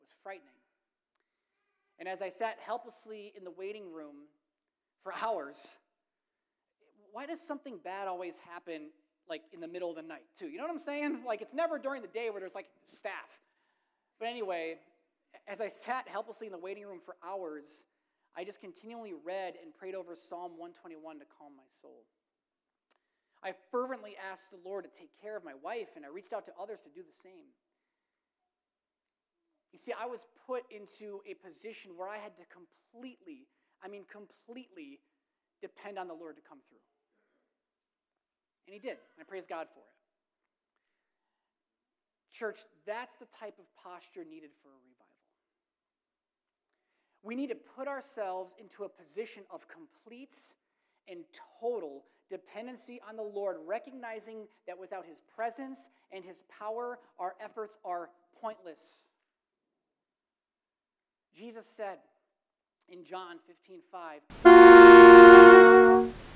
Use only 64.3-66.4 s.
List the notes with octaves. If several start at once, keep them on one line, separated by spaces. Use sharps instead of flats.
A#3 F4 F#4